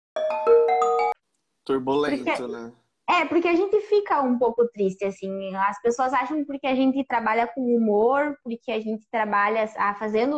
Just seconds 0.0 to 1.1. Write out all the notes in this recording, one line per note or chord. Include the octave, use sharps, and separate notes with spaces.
D#5
A5
A#4
F#5
D#6
G#5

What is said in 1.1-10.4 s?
Turbulento, porque... né? É, porque a gente fica um pouco triste, assim. As pessoas acham porque a gente trabalha com humor, porque a gente trabalha ah, fazendo